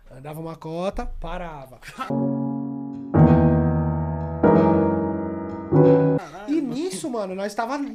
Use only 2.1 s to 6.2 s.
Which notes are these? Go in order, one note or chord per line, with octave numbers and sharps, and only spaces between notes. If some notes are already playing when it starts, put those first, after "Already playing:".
Already playing: C#3 F#3 A#3 C#4
E2 D#3 A#3
F#2 E3 G#3 D#4 A#4
D#3 F#3 C#4 F#4 B4